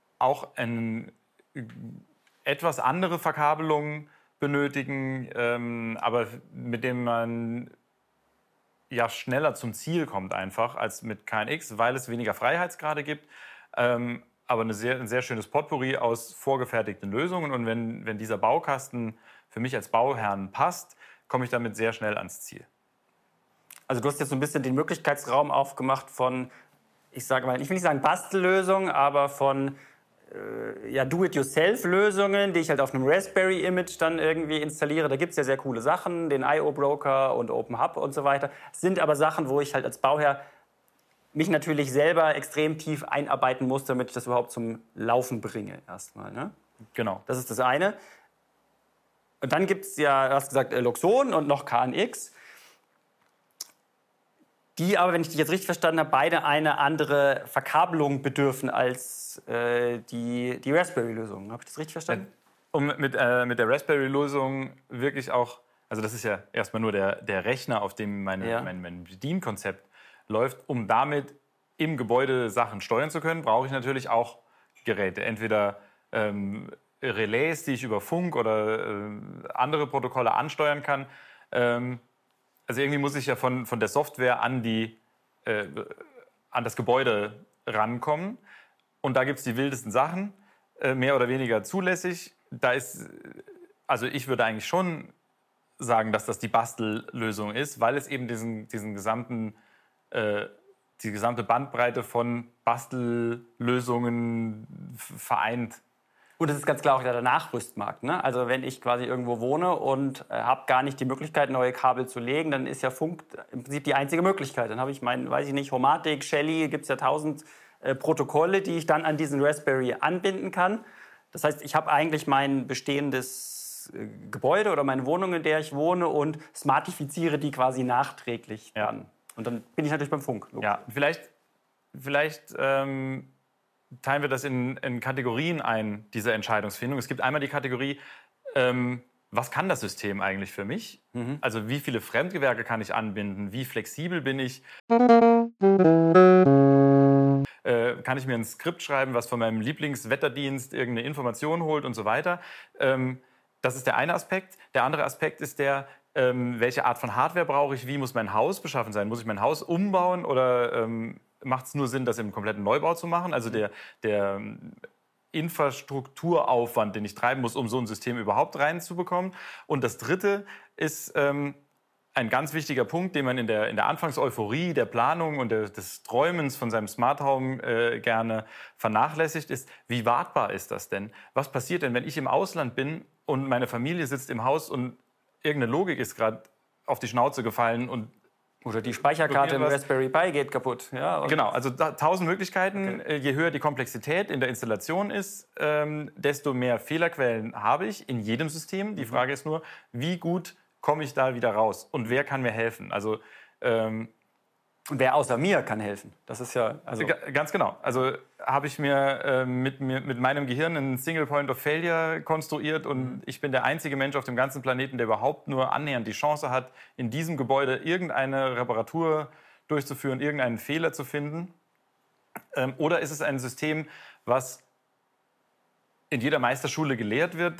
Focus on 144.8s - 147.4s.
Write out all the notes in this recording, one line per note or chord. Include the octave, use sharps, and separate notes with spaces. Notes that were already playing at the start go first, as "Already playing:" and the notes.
A#3
B3
A#3
A#3
G3
F#3
E3
F#3
C#3